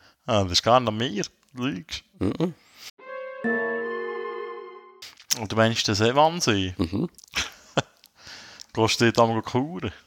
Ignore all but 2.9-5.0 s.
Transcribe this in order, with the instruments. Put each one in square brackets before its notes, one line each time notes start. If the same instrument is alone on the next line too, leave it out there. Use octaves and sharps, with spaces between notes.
[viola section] C5 C#5
[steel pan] A#3 [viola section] E4 A4 C#5 [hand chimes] A#4 A6
[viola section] F#4 G#4 C6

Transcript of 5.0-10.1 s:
Und du meinst den Seewannsee? Mhm. Gehst du dort einmal kuren?